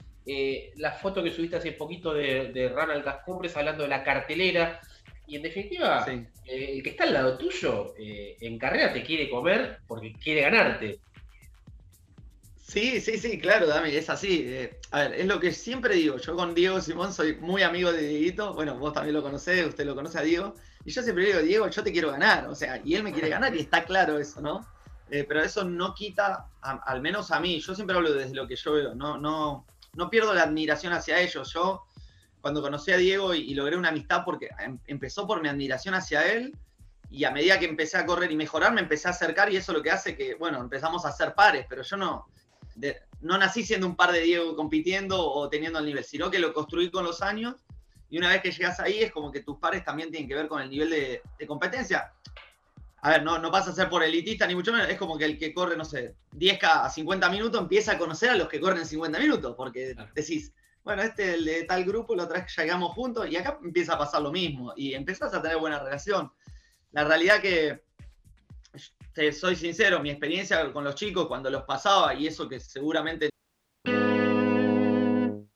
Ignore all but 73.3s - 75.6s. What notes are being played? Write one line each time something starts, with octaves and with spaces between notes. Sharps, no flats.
G#2 B3